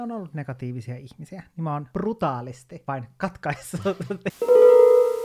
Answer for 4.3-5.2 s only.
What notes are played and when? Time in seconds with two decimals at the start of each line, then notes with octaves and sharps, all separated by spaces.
4.42 A#4
4.48 B4
4.55 A4
4.62 B4
4.69 A#4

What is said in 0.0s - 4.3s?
on ollut negatiivisia ihmisiä, niin mä oon brutaalisti vain katkaissut